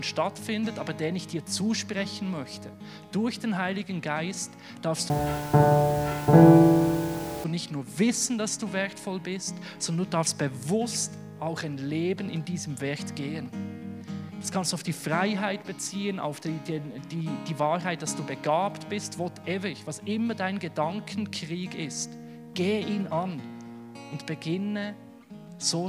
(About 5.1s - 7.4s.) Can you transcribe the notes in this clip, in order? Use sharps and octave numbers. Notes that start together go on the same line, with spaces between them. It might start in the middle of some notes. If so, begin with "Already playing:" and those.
Already playing: D3
D3
D3
E3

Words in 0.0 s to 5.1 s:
stattfindet, aber den ich dir zusprechen möchte. Durch den Heiligen Geist darfst